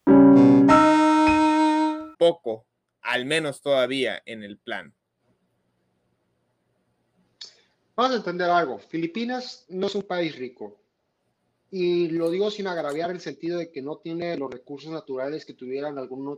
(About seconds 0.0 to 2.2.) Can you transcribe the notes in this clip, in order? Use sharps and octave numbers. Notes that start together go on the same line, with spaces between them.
C#3 G3 C#4
B2
D#4 D#5 E6 F6
D#7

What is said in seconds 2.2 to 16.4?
poco, al menos todavía en el plan. Vamos a entender algo. Filipinas no es un país rico. Y lo digo sin agraviar el sentido de que no tiene los recursos naturales que tuvieran algunos